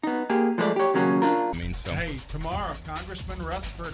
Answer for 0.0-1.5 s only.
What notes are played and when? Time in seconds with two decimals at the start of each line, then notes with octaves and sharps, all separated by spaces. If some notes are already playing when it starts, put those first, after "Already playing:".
0.03 B3 D#4
0.30 A#3 G4 G#4
0.58 F3 G#3 A3 B4 D5
0.76 G4 C#5
0.94 D#2 C#3 F#3 A#3 C4 C#4
1.22 D4 F4 A#4